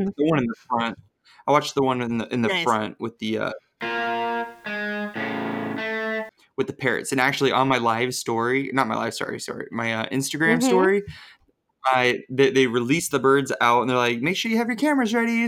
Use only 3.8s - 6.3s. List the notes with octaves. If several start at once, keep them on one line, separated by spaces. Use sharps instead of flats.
A#3 F4
G#3
A2 C#3
A3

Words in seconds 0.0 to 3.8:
Mhm. The one in the front. I watched the one in the in the Nice. front with the uh,